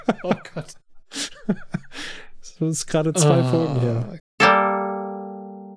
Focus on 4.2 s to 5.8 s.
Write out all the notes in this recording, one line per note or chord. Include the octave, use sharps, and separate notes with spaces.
G3 A#3 A4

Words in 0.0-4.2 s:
oh Gott. Das ist gerade zwei oh, Folgen her.